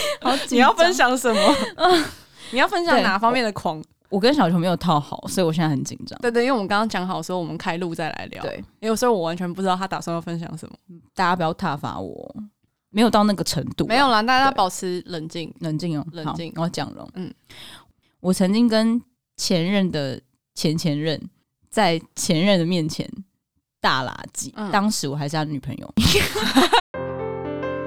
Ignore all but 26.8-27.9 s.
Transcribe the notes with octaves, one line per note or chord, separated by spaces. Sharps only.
F2 C3 C5
G4
A4
D4
C5